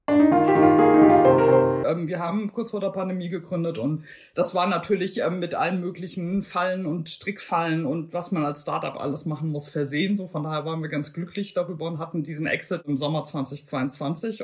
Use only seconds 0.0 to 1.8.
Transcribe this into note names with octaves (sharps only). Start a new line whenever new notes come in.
D4
D#4
D#3 F4
G4
D#3
F4
A#3 G#4
D#4
D#3 G4
F4
C3 C5
A#4
C3 C5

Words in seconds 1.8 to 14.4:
Ähm, wir haben kurz vor der Pandemie gegründet und das war natürlich ähm, mit allen möglichen Fallen und Strickfallen und was man als Startup alles machen muss versehen. So von daher waren wir ganz glücklich darüber und hatten diesen Exit im Sommer 2022